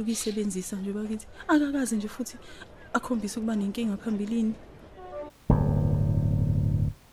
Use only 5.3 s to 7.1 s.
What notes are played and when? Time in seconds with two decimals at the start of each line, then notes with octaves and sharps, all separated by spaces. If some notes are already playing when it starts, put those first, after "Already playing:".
5.49 D1 G1 E2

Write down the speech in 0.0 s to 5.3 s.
ukuyisebenzisa nje bakithi akakazi nje futhi akhombisa ukuba nenkinga phambilini